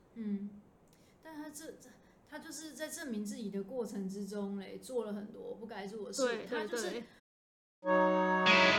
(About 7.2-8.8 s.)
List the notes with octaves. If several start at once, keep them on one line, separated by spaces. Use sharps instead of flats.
F#3 D#4 C#5
G#3 E4